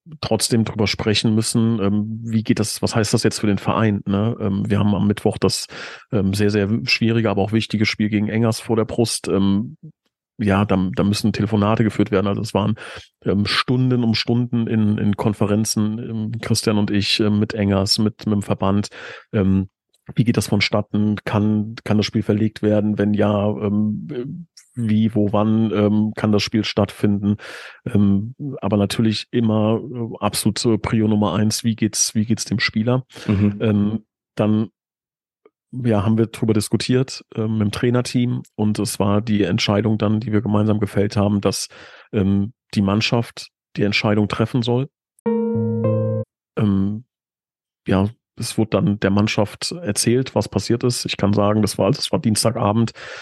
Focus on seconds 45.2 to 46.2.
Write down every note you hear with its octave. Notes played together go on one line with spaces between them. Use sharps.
A3 A#4
A2
A2 C5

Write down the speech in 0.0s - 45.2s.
trotzdem drüber sprechen müssen, ähm, wie geht das, was heißt das jetzt für den Verein? Ne? Ähm, wir haben am Mittwoch das ähm, sehr, sehr schwierige, aber auch wichtige Spiel gegen Engers vor der Brust. Ähm, ja, da, da müssen Telefonate geführt werden. Also es waren ähm, Stunden um Stunden in, in Konferenzen, ähm, Christian und ich äh, mit Engers, mit, mit dem Verband. Ähm, wie geht das vonstatten? Kann, kann das Spiel verlegt werden? Wenn ja, ähm, wie, wo, wann ähm, kann das Spiel stattfinden? Ähm, aber natürlich immer äh, absolute Prio Nummer eins, wie geht's, wie geht's dem Spieler? Mhm. Ähm, dann ja, haben wir darüber diskutiert ähm, im Trainerteam und es war die Entscheidung dann, die wir gemeinsam gefällt haben, dass ähm, die Mannschaft die Entscheidung treffen soll.